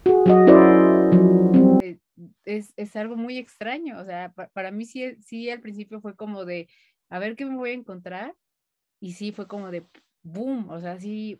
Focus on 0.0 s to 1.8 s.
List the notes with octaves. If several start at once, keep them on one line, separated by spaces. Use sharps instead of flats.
F#4 G#4
F#3 F#4 D#5
C#4 E4 A#4 C5 D5
F3 F#3
G3 C4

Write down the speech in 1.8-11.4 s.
Eh, es, es, algo muy extraño. O sea, para mí sí, sí al principio fue como de, a ver qué me voy a encontrar. Y sí fue como de, boom. O sea, sí,